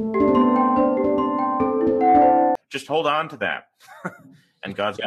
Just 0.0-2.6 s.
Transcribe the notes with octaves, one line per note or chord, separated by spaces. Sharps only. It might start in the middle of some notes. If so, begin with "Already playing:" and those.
Already playing: A3
G4
D4
C4
B3 C6
G5
D4 C5
G4
D4
C4 C6
G5
C4 A4
E4
C4
F#5
D4
C5